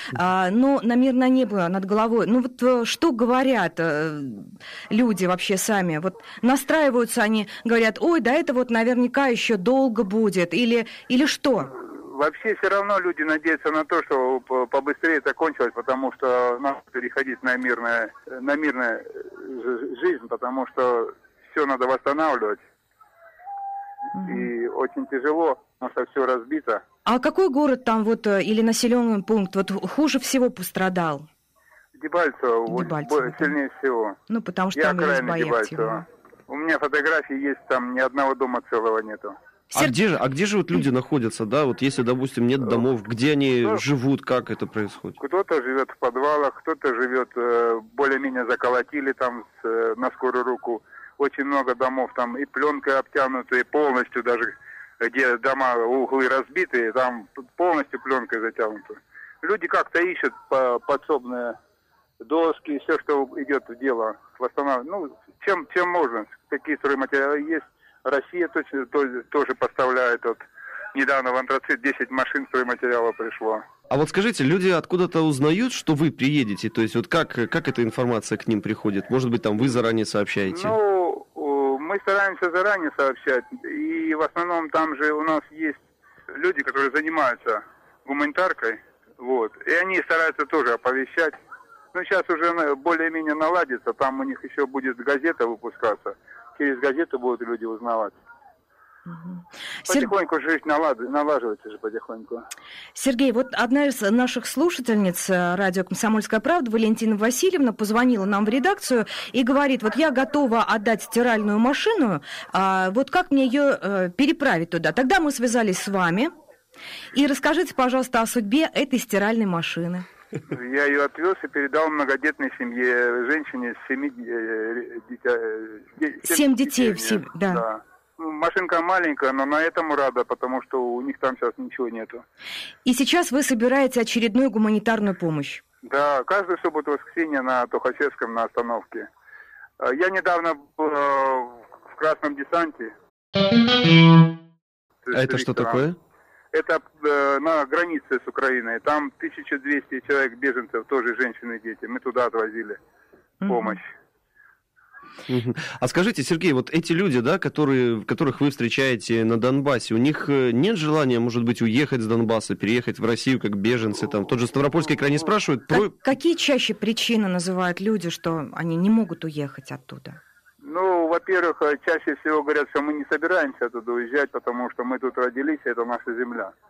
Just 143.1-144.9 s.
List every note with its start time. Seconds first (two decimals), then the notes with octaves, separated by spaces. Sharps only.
143.35 G3
143.52 A#3
143.68 B3
143.85 E3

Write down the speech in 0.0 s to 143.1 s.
а, но на мир на небо над головой. Ну вот э, что говорят э, люди вообще сами? Вот настраиваются они, говорят, ой, да это вот наверняка еще долго будет, или, или что? Вообще все равно люди надеются на то, что побыстрее это кончилось, потому что надо переходить на мирное, на мирную э, жизнь, потому что все надо восстанавливать. И очень тяжело потому что все разбито. А какой город там вот э, или населенный пункт вот хуже всего пострадал? Дебальцево, вот, Дебальцево, да. сильнее всего. Ну, потому что Я там есть Дебальцево. У меня фотографии есть, там ни одного дома целого нету. А где же, а где же вот люди находятся, да? Вот если, допустим, нет домов, где они Ну, живут, как это происходит? Кто-то живет в подвалах, кто-то живет, э, более-менее заколотили там с, э, на скорую руку. Очень много домов там и пленкой обтянутые полностью даже, где дома, углы разбитые, там полностью пленкой затянуты. Люди как-то ищут по- подсобные доски, все, что идет в дело, восстанавливать. Ну, чем, чем можно, какие стройматериалы есть. Россия точно, то- тоже поставляет. Вот, недавно в антрацит 10 машин стройматериала пришло. А вот скажите, люди откуда-то узнают, что вы приедете? То есть вот как, как эта информация к ним приходит? Может быть, там вы заранее сообщаете? Ну, мы стараемся заранее сообщать, и в основном там же у нас есть люди, которые занимаются гуманитаркой, вот, и они стараются тоже оповещать. Ну, сейчас уже на- более-менее наладится, там у них еще будет газета выпускаться, через газету будут люди узнавать. Сер- Потихоньку жизнь налад- налаживается же потихоньку. Сергей, вот одна из наших слушательниц э, радио «Комсомольская правда», Валентина Васильевна, позвонила нам в редакцию и говорит, вот я готова отдать стиральную машину, а вот как мне ее э, переправить туда? Тогда мы связались с вами, и расскажите, пожалуйста, о судьбе этой стиральной машины. Я ее отвез и передал многодетной семье, женщине с семи э, дитя, э, Семь детей у в нее. семь- да. Машинка маленькая, но на этом рада, потому что у них там сейчас ничего нету. И сейчас вы собираете очередную гуманитарную помощь. Да, каждую субботу воскресенье на Тухачевском на остановке. Э, Я недавно был э, в Красном десанте.